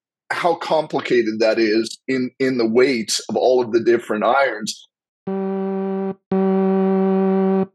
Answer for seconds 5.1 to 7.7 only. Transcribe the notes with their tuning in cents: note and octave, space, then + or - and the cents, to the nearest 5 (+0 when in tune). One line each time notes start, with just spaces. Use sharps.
G3 -25
G3 -40